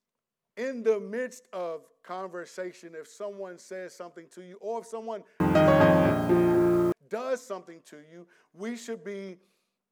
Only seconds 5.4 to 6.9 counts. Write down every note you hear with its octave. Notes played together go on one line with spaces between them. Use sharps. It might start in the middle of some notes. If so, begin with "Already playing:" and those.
Already playing: C2 F2 D#3
D#3 D#5
C#5
F2 D#5
A#1
F3
F3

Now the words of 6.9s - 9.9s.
does something to you, we should be,